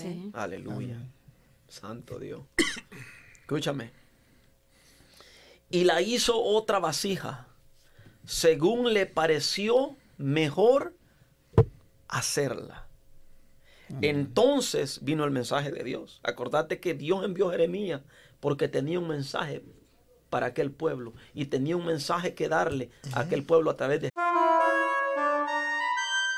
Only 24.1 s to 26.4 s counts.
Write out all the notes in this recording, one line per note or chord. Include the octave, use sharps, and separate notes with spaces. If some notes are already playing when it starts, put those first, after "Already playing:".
F4
E4
C#5
D4
A#5
B5
G6